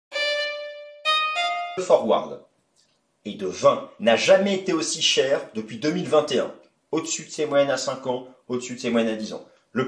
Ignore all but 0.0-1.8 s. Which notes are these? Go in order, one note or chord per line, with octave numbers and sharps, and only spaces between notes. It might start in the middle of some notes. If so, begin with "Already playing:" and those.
D5
D#5
F5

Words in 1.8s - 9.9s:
forward est de 20, n'a jamais été aussi cher depuis 2021. Au-dessus de ses moyennes à 5 ans, au-dessus de ses moyennes à 10 ans. Le